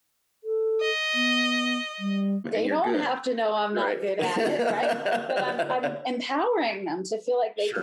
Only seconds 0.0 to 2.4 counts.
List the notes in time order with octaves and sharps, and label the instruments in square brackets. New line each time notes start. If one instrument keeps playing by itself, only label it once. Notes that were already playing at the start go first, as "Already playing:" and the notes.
[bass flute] A4
[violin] D#5
[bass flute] B3
G3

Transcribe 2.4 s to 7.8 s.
and they you're don't good. have to know i'm not Right. good at it right but I'm, I'm empowering them to feel like they Sure.